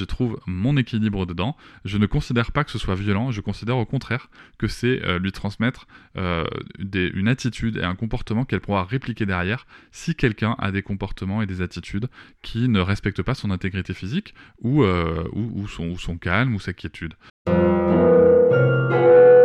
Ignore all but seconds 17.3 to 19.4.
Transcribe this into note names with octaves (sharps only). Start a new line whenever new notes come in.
F2 G3
F3 G#3 B3 E4 A#4
C3 C#5 F6
F4 G#4 A4 B4 F#5